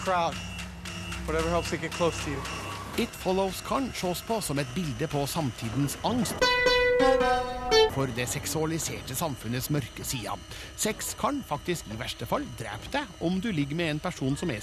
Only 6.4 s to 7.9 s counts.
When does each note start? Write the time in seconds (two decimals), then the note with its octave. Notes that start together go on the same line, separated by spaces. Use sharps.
6.42 B4
6.66 B4
6.99 C4
7.20 B3
7.71 A4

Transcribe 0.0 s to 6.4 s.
crowd. Whatever helps it get close to you. It Follows kan ses på som et bilde på samtidens angst